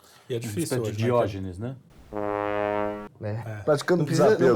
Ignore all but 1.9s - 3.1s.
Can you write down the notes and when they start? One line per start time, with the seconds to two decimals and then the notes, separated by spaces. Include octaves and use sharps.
2.13 G#2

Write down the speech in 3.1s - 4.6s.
É. Praticando não desapego.